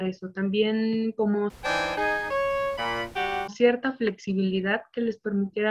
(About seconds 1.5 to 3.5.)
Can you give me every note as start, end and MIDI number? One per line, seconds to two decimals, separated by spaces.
1.64 1.95 52
1.64 1.95 62
1.64 1.95 63
1.64 1.95 72
1.64 1.95 79
1.64 1.95 80
1.97 2.28 63
1.97 2.28 68
1.97 2.28 80
2.31 2.73 73
2.78 3.03 46
2.78 3.03 83
3.16 3.46 55
3.16 3.46 66
3.16 3.46 67
3.16 3.46 78